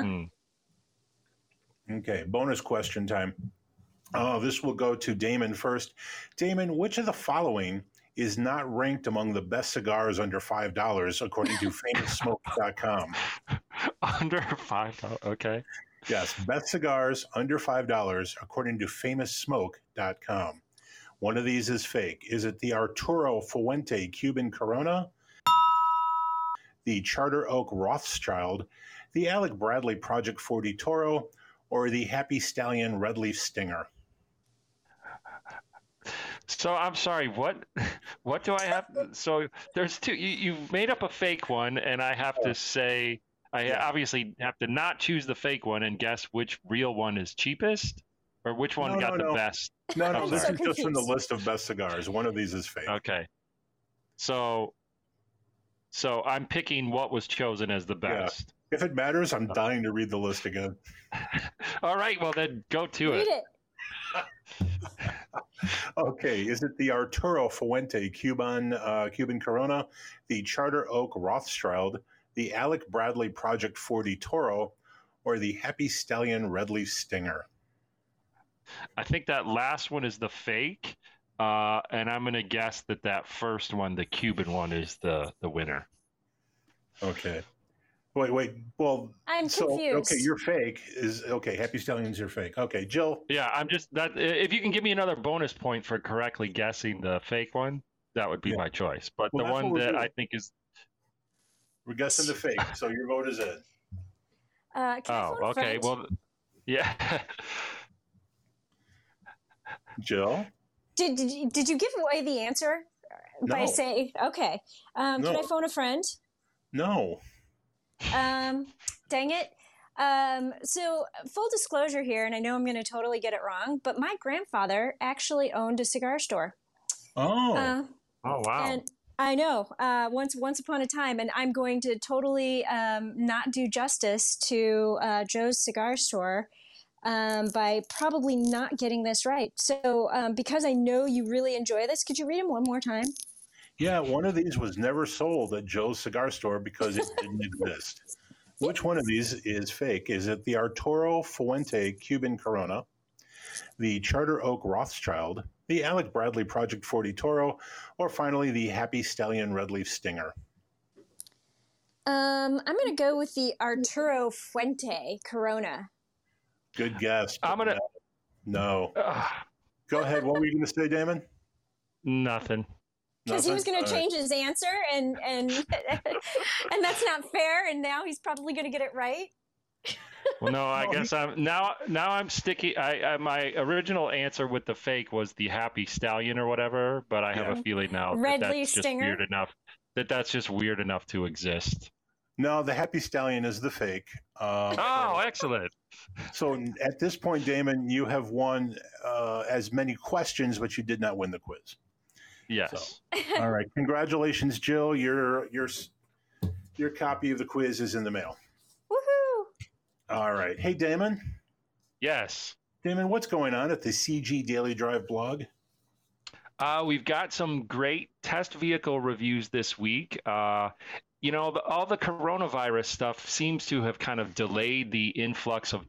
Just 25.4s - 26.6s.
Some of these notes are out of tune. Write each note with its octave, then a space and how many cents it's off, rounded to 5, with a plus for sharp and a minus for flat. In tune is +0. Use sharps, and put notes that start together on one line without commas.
B5 -20 E6 -35